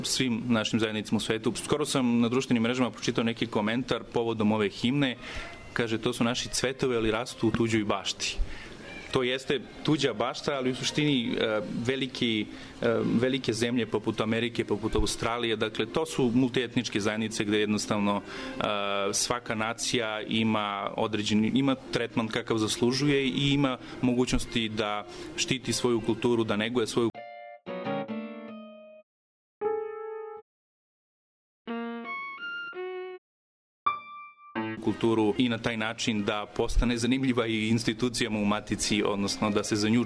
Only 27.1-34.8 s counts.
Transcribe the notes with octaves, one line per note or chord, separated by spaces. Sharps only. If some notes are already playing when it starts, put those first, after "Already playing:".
D5 F5
F3 F#3 B3 D#4
B2 D3 D#3 G#3 C#4 A#4
A3 A#3 D4
D#5
G#4 A4
A#3
C#6
F6
F#4
D6
A2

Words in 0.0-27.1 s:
svim našim zajednicama u svetu. Skoro sam na društvenim mrežama pročitao neki komentar povodom ove himne kaže to su naši cvetovi ali rastu u tuđoj bašti to jeste tuđa bašta, ali u suštini e, veliki, e, velike zemlje poput Amerike, poput Australije, dakle to su multietničke zajednice gde jednostavno e, svaka nacija ima određeni, ima tretman kakav zaslužuje i ima mogućnosti da štiti svoju kulturu, da neguje svoju